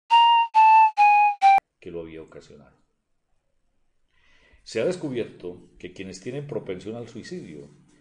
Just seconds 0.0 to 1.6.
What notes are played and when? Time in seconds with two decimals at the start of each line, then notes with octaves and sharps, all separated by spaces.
0.11 A#5
0.55 A5
0.97 G#5
1.42 G5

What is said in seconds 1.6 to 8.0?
que lo había ocasionado. Se ha descubierto que quienes tienen propensión al suicidio